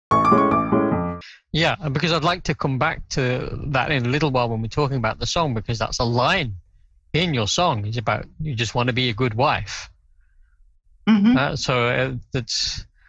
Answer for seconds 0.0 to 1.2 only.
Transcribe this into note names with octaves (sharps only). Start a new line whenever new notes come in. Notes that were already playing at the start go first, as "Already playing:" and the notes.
A1 C#6
D6
A2 G#3 C#4
C#6
A1 D6
A2 G#3 C#4
F2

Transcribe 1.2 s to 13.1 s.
Yeah, because I'd like to come back to that in a little while when we're talking about the song, because that's a line in your song. It's about you just want to be a good wife. Mhm. Uh, so uh, that's